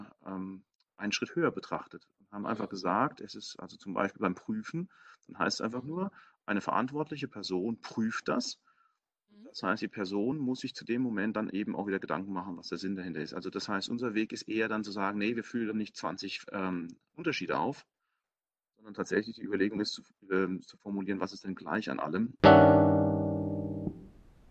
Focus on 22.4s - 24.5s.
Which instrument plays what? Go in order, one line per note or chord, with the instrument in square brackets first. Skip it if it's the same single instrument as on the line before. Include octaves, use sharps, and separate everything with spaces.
[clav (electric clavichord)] G2 D#3 C#4 D4 E5 F#5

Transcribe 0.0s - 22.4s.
ähm, einen Schritt höher betrachtet und haben einfach mhm. gesagt, es ist also zum Beispiel beim Prüfen, dann heißt es einfach nur, eine verantwortliche Person prüft das Mhm. Das heißt, die Person muss sich zu dem Moment dann eben auch wieder Gedanken machen, was der Sinn dahinter ist. Also das heißt, unser Weg ist eher dann zu sagen, nee, wir führen nicht 20 ähm, Unterschiede auf, sondern tatsächlich die Überlegung ist zu, äh, zu, formulieren, was ist denn gleich an allem